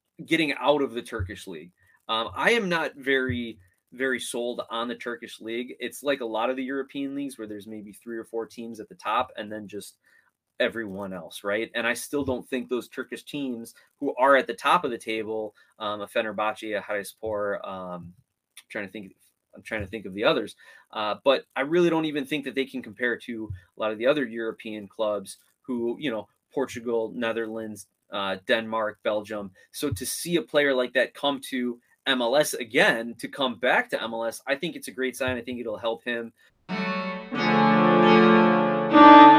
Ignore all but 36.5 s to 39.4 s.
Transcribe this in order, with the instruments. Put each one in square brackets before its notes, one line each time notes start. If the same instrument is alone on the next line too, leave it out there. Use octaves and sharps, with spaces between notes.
[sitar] F#3 G3 A3
[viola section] D3 F3 A3 [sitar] C#4 G#4
[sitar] C#4 G#4
[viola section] D3 D#4 [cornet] D4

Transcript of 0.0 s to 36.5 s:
getting out of the Turkish league. Um, I am not very very sold on the Turkish league. It's like a lot of the European leagues where there's maybe three or four teams at the top and then just everyone else, right? And I still don't think those Turkish teams who are at the top of the table, um, a Fenerbahce, a Hatayspor, um, I'm trying to think, I'm trying to think of the others, uh, but I really don't even think that they can compare to a lot of the other European clubs who, you know, Portugal, Netherlands, uh, Denmark, Belgium. So to see a player like that come to MLS again to come back to MLS, I think it's a great sign. I think it'll help him